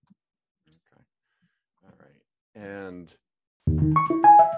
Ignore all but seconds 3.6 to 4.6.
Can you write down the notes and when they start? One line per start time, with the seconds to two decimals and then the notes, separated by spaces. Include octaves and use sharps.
3.67 D#2
3.82 D#3
3.96 C#6
4.10 E4
4.24 G#5
4.39 E5